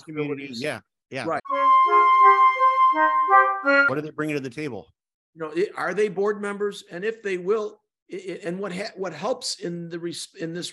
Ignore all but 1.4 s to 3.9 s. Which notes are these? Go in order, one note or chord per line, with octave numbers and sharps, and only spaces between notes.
C#6
C#4 C6
F4 G#4
G4
C5
D#4
G4 C5
C#4 F6